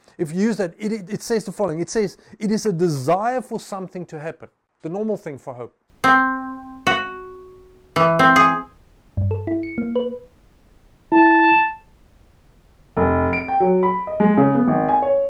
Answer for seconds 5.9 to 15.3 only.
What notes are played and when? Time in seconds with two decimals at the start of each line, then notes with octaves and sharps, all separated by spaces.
6.04 C4
6.87 F#4
7.96 E3
8.19 C4
8.36 G#4
9.17 G2
9.31 A4
9.47 E4
9.63 C#7
9.78 A#3
9.96 B4
11.12 E4 A5
12.97 F1
13.33 D7
13.48 G5
13.60 F#3
13.83 B5
14.07 D#5
14.20 G#3
14.37 C#3
14.55 B3
14.68 G#1
14.88 G#5
15.02 C#5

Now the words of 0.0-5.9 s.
if you use that, it, it, it says the following it says, it is a desire for something to happen. The normal thing for hope.